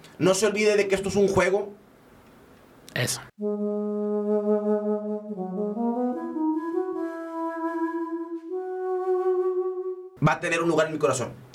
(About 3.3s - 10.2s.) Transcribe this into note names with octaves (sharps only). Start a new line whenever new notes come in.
G#3
G#3
G#3
F#3
G#3
A#3
B3
E4
D#4
E4
F#4
E4
F#4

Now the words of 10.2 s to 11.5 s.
Va a tener un lugar en mi corazón.